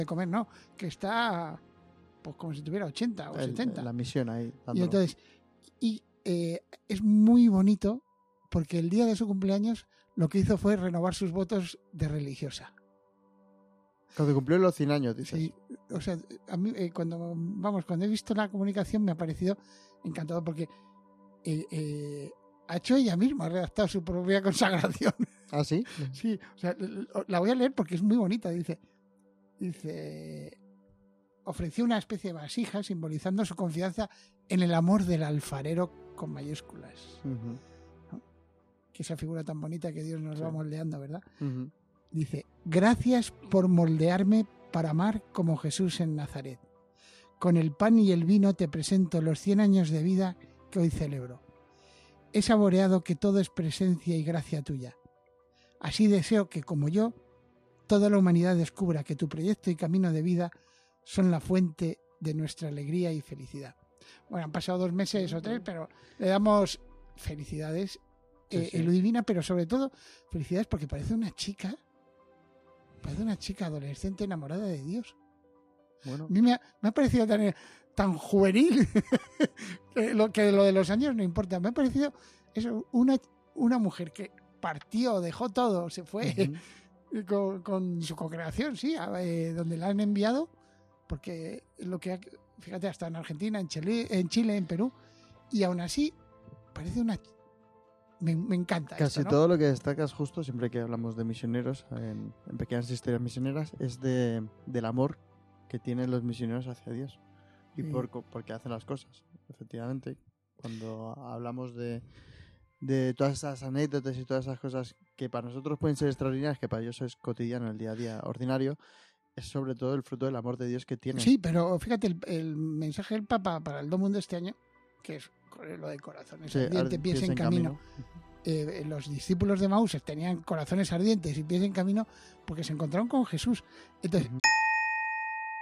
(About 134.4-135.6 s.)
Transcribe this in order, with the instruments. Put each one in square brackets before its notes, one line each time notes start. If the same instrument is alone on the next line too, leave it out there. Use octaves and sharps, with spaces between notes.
[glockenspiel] A5 A#6 D#7